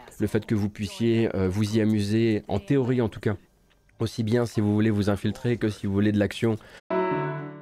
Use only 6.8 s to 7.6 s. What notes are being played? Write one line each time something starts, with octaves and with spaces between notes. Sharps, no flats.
F#3 E4
D3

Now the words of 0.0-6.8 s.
le fait que vous puissiez vous y amuser, en théorie en tout cas aussi bien si vous voulez vous infiltrer que si vous voulez de l'action,